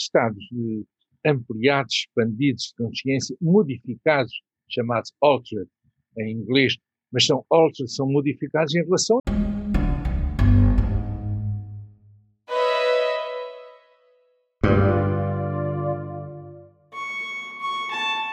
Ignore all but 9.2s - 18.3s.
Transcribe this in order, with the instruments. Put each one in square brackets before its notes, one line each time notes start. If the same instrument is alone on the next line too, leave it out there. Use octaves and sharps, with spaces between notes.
[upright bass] G#3
D3
D2
G1
G#2
[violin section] B4 C#5 D#5 E5
[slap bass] G2 [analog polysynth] D3 F4 D5
[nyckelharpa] C#6
C#6
A5